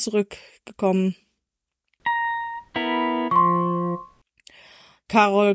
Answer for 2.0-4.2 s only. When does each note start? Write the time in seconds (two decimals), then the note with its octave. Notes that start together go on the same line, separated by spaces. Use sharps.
2.06 A#5
2.76 B3 E4 A#4
3.31 F3 C6 C#6